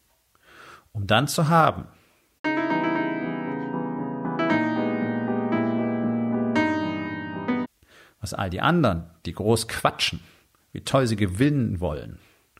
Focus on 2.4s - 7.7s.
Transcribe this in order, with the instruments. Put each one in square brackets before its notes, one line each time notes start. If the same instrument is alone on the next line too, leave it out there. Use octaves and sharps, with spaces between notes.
[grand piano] C#3 [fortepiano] D#4
[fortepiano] E4
[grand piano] E3 G3 B3 [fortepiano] D#4
[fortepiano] E4
[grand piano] C#3 [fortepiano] D#4
[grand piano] E3 G3 B3
C#3
E3 G3 B3
C#3
E3 G3 B3
[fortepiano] E4
[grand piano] A#2 [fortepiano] D#4
[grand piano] G#3 B3 G4
A#2
G#3 B3 G4
[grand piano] A#2 [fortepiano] E4
[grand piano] G#3 B3 G4
A#2
G#3 B3 G4
[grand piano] G2 [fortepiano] D#4
[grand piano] E3 G3
G2
E3 G3
[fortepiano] B3